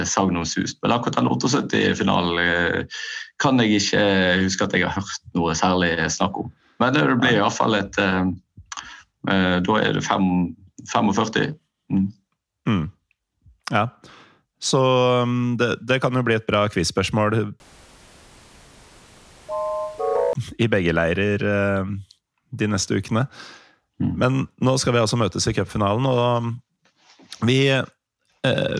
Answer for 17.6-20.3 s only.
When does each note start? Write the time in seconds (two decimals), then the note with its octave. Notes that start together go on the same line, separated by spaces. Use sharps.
19.49 D#5 A5 C6
19.98 A4 A#4 C#5 F#5 C#6 D#6
20.12 B4 C#5 E5 A5 A#5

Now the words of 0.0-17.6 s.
sagnomsust. Men akkurat den 78-finalen eh, kan jeg ikke huske at jeg har hørt noe særlig snakk om. Men det blir iallfall et eh, eh, Da er det fem, 45. Mm. Mm. Ja. Så um, det, det kan jo bli et bra quiz-spørsmål